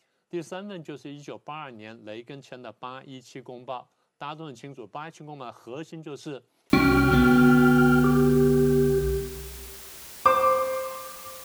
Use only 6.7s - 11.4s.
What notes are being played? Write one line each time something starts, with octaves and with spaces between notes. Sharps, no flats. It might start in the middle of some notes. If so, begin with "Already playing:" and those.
C2 C3 C#4 F#4 G5 F6
B1 D3 B3
G4
C5 D6